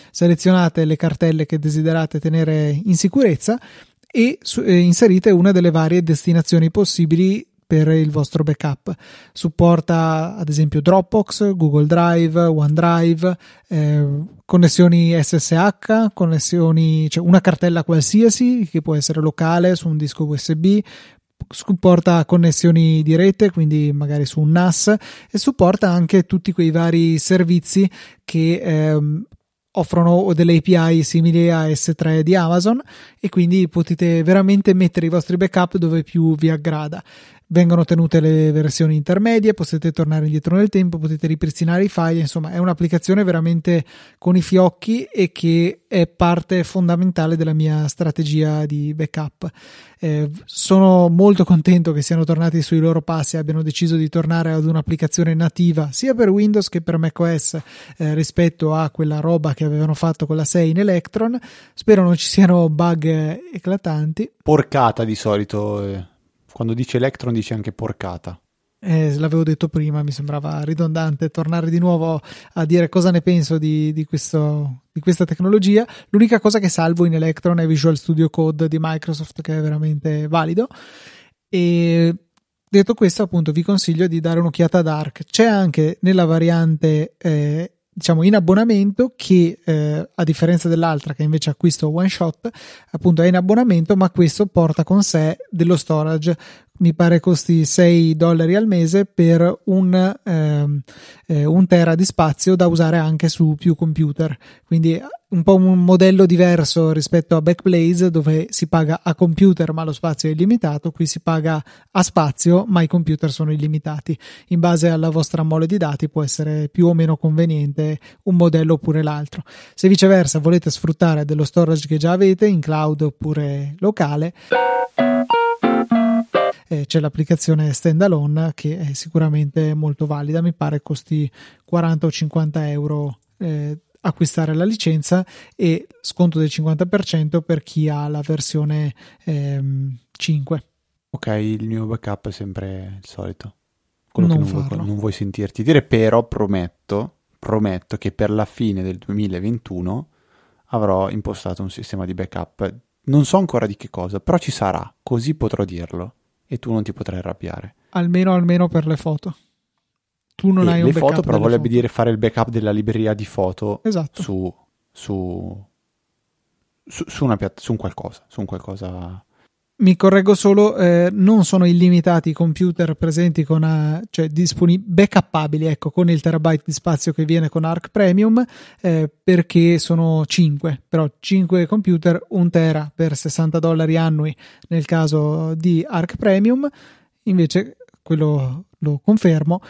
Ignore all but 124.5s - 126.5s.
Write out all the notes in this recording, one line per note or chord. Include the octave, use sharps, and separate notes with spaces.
B4 C5 F#5 A#5
B3 C#5 E5
A#4 A#5
A#3 C4 F4 G4 A4
A#3 E5
G4 C5 D5 D#5 F5